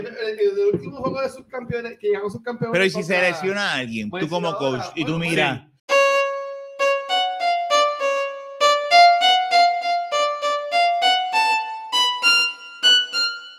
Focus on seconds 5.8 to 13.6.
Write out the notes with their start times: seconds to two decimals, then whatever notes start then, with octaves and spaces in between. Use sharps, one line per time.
5.89 C#5
6.80 C#5
7.09 F#5
7.40 F5
7.70 D5
8.01 C#5
8.61 D5
8.91 F5
9.21 F#5
9.51 F5
9.81 F5
10.12 D5
10.42 D5
10.72 F5
11.02 F#5
11.33 A5
11.93 B5
12.23 F6
12.83 F#6
13.13 F6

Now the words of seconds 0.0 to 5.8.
En, en- en el último juego de subcampeones, que llegamos a subcampeones. Pero ¿y si se lesiona a alguien, tú como coach, y tú miras